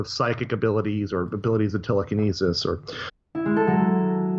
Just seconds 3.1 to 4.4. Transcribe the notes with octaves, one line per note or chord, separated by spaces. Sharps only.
E4
G#3
A4
F#3